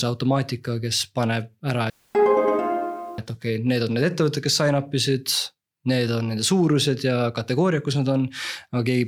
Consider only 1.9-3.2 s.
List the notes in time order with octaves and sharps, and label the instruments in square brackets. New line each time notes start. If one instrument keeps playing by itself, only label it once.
[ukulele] G#4
C5
D#4
D#4
F4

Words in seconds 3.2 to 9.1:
et okei okay,, need on need ettevõtted, kes sign up isid. Need on nende suurused ja kategooriad, kus nad on. aga keegi